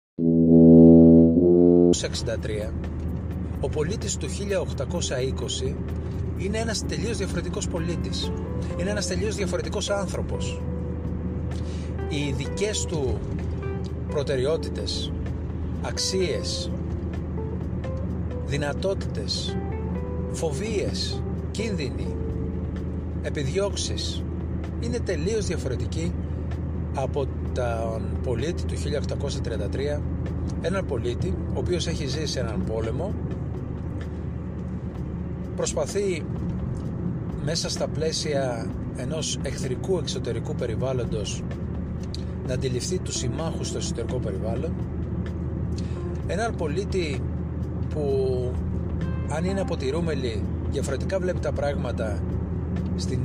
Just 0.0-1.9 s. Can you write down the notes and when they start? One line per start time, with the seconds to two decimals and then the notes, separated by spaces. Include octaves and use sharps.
0.18 E2
0.47 E2
1.36 F2